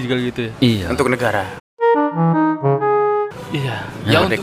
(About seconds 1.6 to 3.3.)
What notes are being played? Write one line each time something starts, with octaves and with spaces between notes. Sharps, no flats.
A#4
D4
E3
D#4
C#3
G#4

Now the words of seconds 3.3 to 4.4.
Iya. Ya, Ya untuk